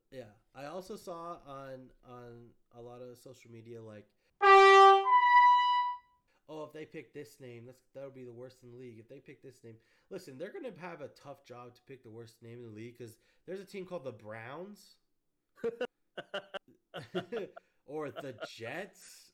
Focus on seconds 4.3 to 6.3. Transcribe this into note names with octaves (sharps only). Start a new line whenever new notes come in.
G4
B5